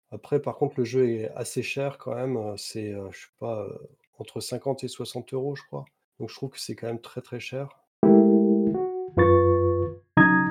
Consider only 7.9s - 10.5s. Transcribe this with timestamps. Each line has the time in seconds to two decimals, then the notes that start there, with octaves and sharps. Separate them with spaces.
8.03 G#3 A3 E4 G4 A#4
8.74 F#4
9.17 F#2 F4 B4 C#6 A6
10.17 C#3 F#3 D#4 A#5 D#6 G#6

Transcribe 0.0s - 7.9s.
Après, par contre, le jeu est assez cher quand même. euh, C'est, euh, je sais pas, euh, entre 50 et 60 euros, je crois. Donc je trouve que c'est quand même très très cher.